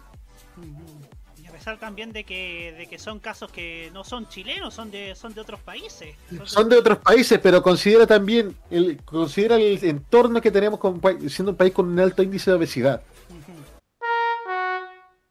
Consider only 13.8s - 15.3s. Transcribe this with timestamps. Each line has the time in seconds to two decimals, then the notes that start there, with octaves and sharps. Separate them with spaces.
14.03 A#4
14.47 F#4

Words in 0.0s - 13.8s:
Y a pesar también de que, de que son casos que no son chilenos, son de, son de otros países. son de otros países, pero considera también el, considera el entorno que tenemos siendo un país con un alto índice de obesidad.